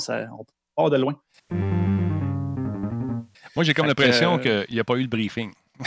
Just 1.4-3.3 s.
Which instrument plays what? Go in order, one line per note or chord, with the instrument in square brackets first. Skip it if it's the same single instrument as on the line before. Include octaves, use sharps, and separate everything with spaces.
[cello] G2 [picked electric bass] F3
[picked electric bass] G3
F3
G3
F3
D#3
C#3
C3
G#2
G2
G#2
A#2
C3
A#2